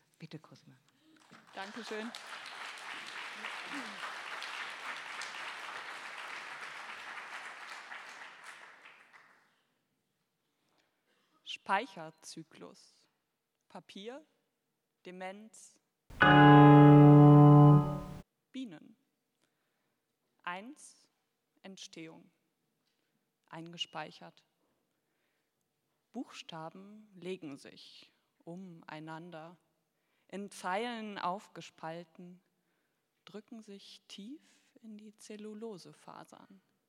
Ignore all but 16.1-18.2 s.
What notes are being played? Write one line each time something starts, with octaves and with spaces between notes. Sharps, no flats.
D3 F#3 G#4 F#6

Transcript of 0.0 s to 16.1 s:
Bitte, Cosima. Dankeschön. Speicherzyklus. Papier, Demenz,